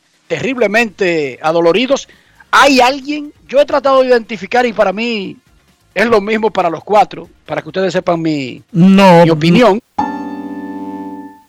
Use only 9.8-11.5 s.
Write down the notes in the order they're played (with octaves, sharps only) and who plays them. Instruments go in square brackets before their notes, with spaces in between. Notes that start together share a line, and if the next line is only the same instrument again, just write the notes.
[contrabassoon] G2 [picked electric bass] A#3 B3 C#4 [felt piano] A5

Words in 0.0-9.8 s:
terriblemente adoloridos. Hay alguien, yo he tratado de identificar y para mí es lo mismo para los cuatro, para que ustedes sepan mi, No, mi opinión.